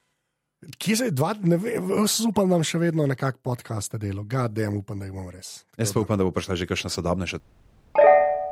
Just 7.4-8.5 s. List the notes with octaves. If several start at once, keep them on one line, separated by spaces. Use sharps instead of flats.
A4 D5 E5 F#5 A5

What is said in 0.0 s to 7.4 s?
Kje se je dva, ne vem, jaz upam, da bom še vedno nekako podcaste delal, gadem, upam, da jih bom res. Jaz pa upam, da bo prišla že kakšna sodobnejša